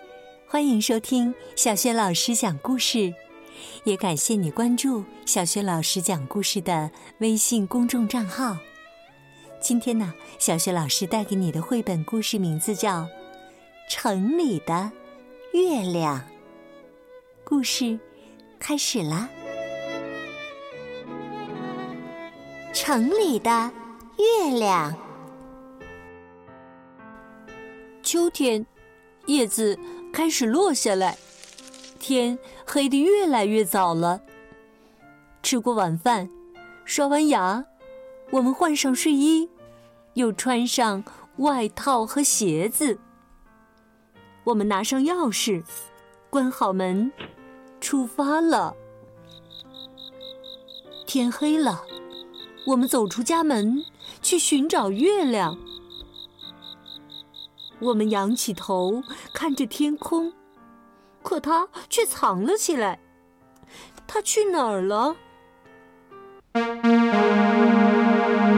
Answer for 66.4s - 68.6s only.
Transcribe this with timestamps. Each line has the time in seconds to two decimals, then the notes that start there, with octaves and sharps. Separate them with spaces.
66.55 A#3
66.83 A#3
67.12 G#3